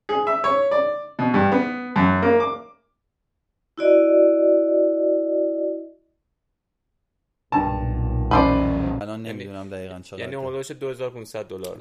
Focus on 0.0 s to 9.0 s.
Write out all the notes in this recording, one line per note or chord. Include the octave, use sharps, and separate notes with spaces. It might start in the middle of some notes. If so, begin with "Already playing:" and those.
G#4
E5
C#5
D5
B2
G2
B3
F#2
A#3
D6
E4 F#4 D5 D#5
B1 G2 A#2 A5
E2 C#4 B4 C5 D5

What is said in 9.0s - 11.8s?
الان یعنی- نمی‌دونم دقیقا چقدر. یعنی باشه 2500 دلار داشت.